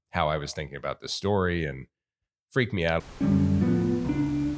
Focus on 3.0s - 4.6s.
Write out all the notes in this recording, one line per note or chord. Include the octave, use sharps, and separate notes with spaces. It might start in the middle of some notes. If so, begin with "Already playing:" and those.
F#2 D3 G3 C#4
A2 F3 B3
C#2 D4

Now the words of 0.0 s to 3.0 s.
how I was thinking about this story and freaked me out